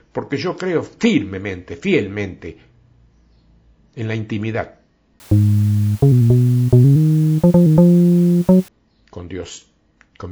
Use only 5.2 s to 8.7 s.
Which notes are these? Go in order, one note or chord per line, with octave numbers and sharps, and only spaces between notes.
G#2
C#3
B2
A#2
B2
B2
C#3
D#3
F3
F3
D#3
F3
F#3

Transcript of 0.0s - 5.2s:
porque yo creo firmemente, fielmente, en la intimidad